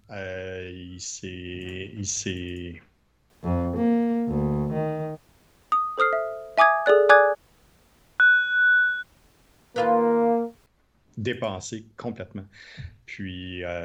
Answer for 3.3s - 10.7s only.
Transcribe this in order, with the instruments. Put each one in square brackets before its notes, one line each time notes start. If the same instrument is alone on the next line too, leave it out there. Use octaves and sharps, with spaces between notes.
[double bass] F2
A#3
D2
D#3
[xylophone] D#6
A4 C5 D#6 F6 C7
E5
E5 G#5 D6 D#6 G#6
G#4 A4 D5 F#6
D5 G#5 D6 D#6 F#6 G#6
[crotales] F#6
[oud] D#2 F4 B4 [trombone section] A#3